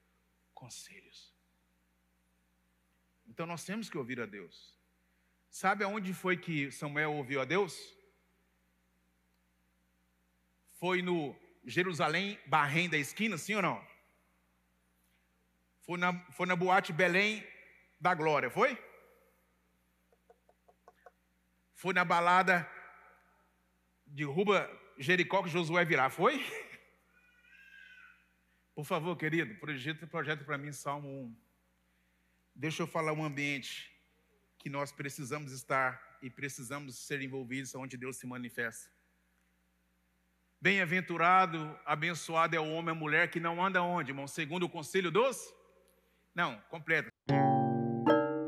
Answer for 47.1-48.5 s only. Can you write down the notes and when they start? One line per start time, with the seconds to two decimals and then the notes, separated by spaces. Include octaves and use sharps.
47.29 A#2 C#3 G4 G5
48.06 D4 D#4 A#4 D5 F6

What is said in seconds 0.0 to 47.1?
conselhos. Então nós temos que ouvir a Deus. Sabe aonde foi que Samuel ouviu a Deus? Foi no Jerusalém Barrém da esquina, sim ou não? Foi na, foi na boate Belém da Glória, foi? Foi na balada de Ruba Jericó que Josué virá, foi? Por favor, querido, projeta projeto para mim Salmo 1. Deixa eu falar um ambiente que nós precisamos estar e precisamos ser envolvidos onde Deus se manifesta. Bem-aventurado, abençoado é o homem e a mulher que não anda onde, irmão? Segundo o conselho dos? Não, completo.